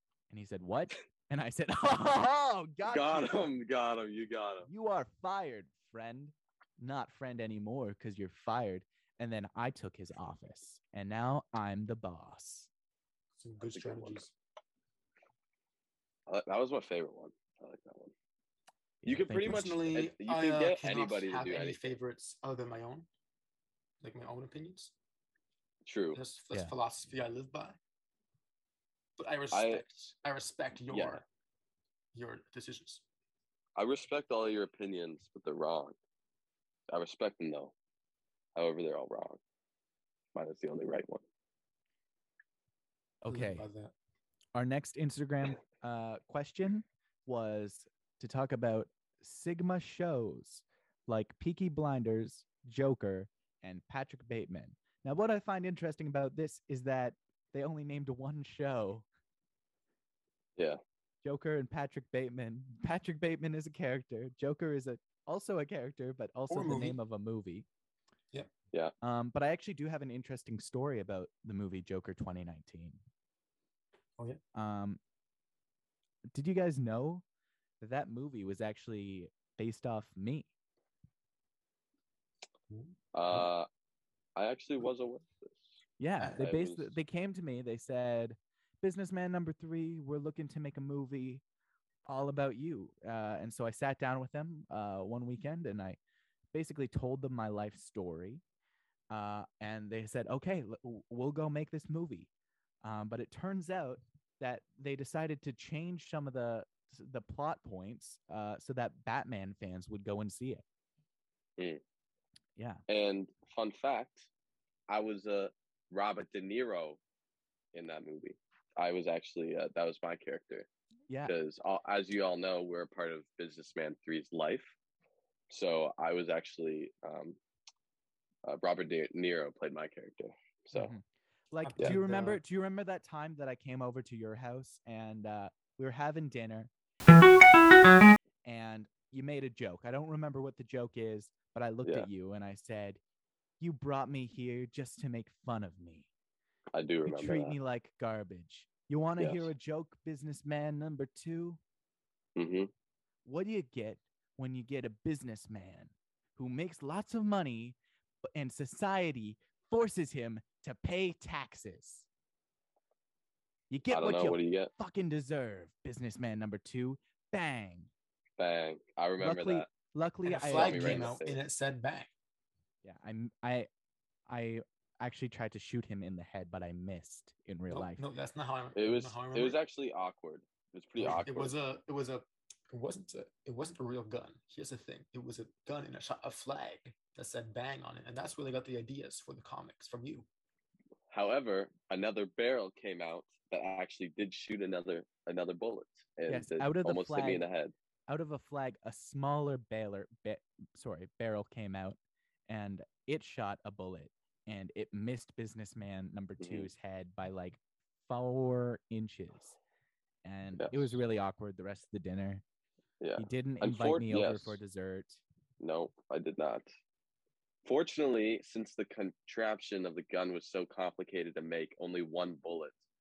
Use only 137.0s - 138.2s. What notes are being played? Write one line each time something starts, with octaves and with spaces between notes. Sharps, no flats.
E3
F#4
F#5
E4
F#4
F#3
G#3